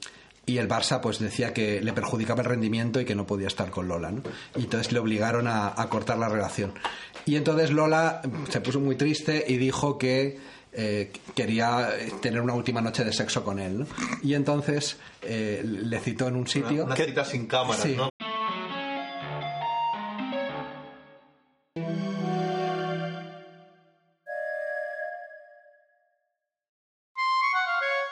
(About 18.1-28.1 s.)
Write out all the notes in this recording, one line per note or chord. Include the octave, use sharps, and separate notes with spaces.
A3
F#3
C#4
F5
D2
F5
A#5
G#3
C4
C#5
D2
E3 G3 C#6 G6
F#4 D5 F5 G6
D5 D#5 F5 G#6
C6
C#6
F#5
F5
C#5